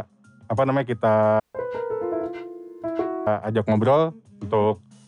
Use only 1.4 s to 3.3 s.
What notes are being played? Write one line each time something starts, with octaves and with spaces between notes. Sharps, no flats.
C5
B4
A#4
A4
F4
E4
F4
E4
F#4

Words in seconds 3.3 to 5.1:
ajak ngobrol untuk